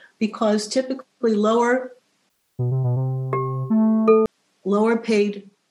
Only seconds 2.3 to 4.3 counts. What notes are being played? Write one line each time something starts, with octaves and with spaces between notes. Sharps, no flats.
B2
C3
B2
C3
G4
A3
A4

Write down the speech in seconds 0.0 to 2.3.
because typically lower